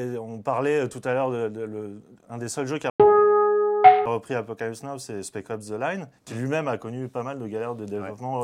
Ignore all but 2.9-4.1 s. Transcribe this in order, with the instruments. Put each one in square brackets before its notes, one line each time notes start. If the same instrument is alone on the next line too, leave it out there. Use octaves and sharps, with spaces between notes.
[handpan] G#4
[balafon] F#5